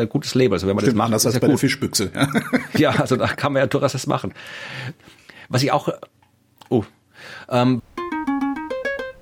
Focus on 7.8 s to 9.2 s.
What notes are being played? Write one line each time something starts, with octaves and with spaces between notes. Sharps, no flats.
F4
D#4
C#4
C#4
D#4
C5
C#5
C5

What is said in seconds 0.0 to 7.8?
ein gutes Label. Also wenn man Stimmt, das macht, das ist ja bei gut. der Fischbüchse. Ja. ja, also da kann man ja durchaus das machen. Was ich auch, oh, ähm,